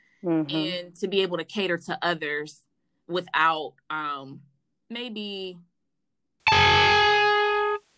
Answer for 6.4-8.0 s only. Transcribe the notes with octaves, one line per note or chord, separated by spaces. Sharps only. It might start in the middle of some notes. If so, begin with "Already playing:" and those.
G#4 A5